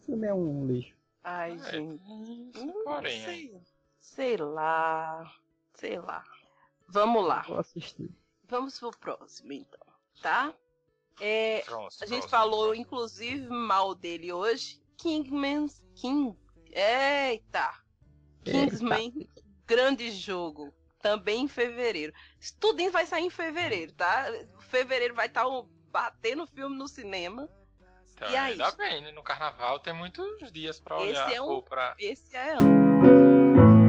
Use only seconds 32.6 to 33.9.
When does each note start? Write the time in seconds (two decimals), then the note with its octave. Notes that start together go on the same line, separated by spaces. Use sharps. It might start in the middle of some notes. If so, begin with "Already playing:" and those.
Already playing: C#3 E3 G#3
33.01 C#3 F#3 B3
33.55 A2 E3 B3